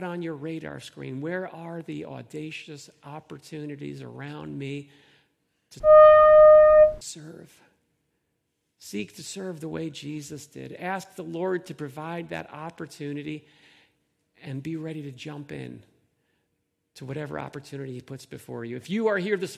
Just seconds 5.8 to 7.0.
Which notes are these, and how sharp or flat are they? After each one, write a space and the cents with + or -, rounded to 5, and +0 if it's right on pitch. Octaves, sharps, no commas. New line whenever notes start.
D#5 -25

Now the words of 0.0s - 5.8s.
on your radar screen. Where are the audacious opportunities around me to